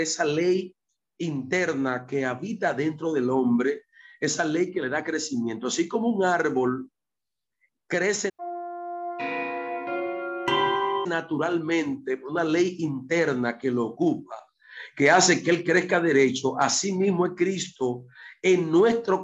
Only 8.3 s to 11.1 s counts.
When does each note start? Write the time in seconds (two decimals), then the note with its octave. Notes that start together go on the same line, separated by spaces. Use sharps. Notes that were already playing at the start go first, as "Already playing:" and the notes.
8.39 F4
9.20 C#4 A#4 B4
9.87 F#3 F4
10.48 G4 B5 C6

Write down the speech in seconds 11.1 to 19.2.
naturalmente por una ley interna que lo ocupa, que hace que él crezca derecho, así mismo es Cristo en nuestro